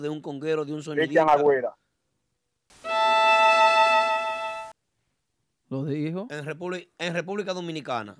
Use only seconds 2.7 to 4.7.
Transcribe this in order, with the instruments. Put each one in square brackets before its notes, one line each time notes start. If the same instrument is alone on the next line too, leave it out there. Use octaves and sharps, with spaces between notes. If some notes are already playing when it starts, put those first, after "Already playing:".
[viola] E5 A5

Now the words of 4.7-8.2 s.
Lo dijo. En, República- en República Dominicana.